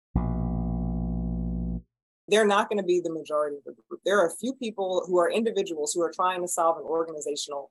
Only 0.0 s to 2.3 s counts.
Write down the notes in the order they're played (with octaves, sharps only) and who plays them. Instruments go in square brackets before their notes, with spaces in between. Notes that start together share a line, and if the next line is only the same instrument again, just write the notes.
[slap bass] A#1 B2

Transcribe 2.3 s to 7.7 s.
They're not going to be the majority of the group. There are a few people who are individuals who are trying to solve an organizational